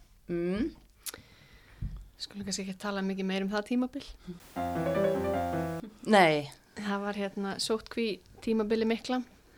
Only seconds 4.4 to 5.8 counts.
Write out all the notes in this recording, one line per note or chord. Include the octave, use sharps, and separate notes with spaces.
F2 F5
E3
C#5
G3 D5
C#5
F2
D5
F2 F5
E3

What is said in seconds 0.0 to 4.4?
Mm. skulum kannski ekki tala mikið meir um það tímabil.